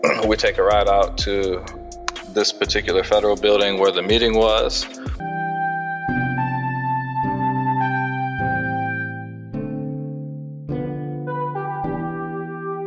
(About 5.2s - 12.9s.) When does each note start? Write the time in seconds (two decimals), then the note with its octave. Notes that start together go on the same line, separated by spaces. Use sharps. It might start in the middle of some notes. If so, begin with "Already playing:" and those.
Already playing: E3 G3 D4 G5
6.08 C3 F3 B3 D4 G5
6.38 A5
7.23 C3 G3 D4
7.81 G5
8.38 A2 E3 G3 C4
9.53 D3 A3 C4
10.69 D3 F3 B3
11.27 B4
11.55 G4
11.70 G4
11.84 E3 B3 D4 G4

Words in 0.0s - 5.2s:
we take a ride out to this particular federal building where the meeting was.